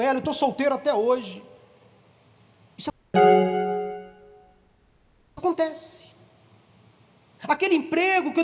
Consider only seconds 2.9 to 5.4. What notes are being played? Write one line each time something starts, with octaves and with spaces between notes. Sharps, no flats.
F#3 G#4 F#5 F6 C7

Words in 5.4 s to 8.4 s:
acontece. Aquele emprego que eu